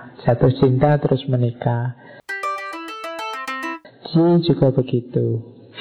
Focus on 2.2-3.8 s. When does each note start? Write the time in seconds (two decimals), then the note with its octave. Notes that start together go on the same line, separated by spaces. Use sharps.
2.29 G4
2.43 D5
2.58 G4
2.73 E4
2.88 A4
3.04 E4
3.19 A4
3.33 C4
3.48 C4
3.63 E4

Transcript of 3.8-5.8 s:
Ji juga begitu.